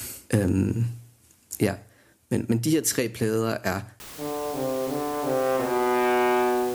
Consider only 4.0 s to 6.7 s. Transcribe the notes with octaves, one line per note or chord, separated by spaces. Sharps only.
D3
C3
D3
C3
B2